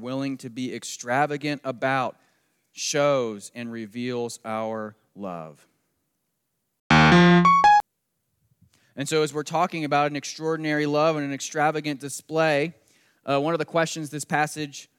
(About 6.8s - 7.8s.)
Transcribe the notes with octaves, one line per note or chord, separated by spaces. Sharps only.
D#2
F3
C#6
G#5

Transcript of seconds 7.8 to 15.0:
And so, as we're talking about an extraordinary love and an extravagant display, uh, one of the questions this passage